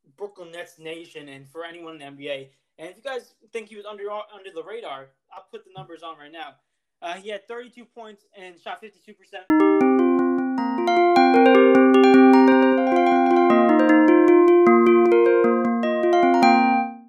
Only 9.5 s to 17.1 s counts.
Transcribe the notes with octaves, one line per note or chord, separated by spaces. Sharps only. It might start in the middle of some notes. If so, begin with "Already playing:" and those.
Already playing: D#4
G4
C4
F4
C4
C4
A#3 A#5
F4
F5
F4
C4 G5
C4 A#4
C5
G4
C4
G4
G5
C4
G4 A#5
C5
C4
C5
C4
F5
G5
F4 F5
G5
C4 F5
F4 G5
F5
A#3 D#5
D#4
C5
D#4
F4
F4
F4
A#3
F4
F4
A#4
F4 C5
A#3
A#3
F4 D#5
F4
F5
C4
A#5
A#3 G5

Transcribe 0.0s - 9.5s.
Brooklyn Nets Nation and for anyone in the NBA. And if you guys think he was under under the radar, I'll put the numbers on right now. Uh, he had 32 points and shot 52%,